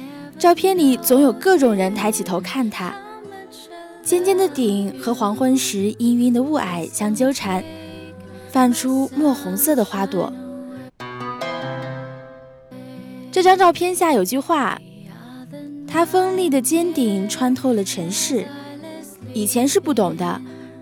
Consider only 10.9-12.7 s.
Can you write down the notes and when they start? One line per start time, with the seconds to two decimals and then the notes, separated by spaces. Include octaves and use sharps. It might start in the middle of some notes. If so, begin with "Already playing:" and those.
11.00 B2
11.20 B3
11.41 E3 C5 E5
11.62 C3
11.82 C3